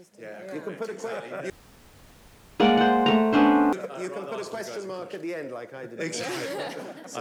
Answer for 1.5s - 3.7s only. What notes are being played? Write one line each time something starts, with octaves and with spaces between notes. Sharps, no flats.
G#3 A#3 D5 F#5
C5 F#5
A3 A#5
B3 C#4 D4 C5